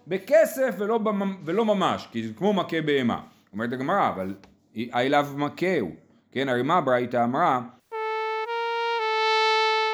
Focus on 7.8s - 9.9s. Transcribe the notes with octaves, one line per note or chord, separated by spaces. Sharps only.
A4
A#4
A4